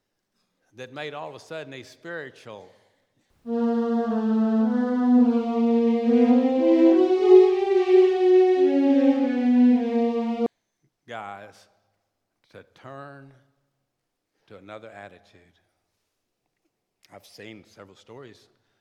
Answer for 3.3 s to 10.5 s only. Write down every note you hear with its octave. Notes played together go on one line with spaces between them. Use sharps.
A#3
A3
B3
B3
A#3
B3
C4
E4
F#4
G#4
G4
F#4
C#4
C4
B3
A#3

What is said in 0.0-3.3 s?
that made all of a sudden these spiritual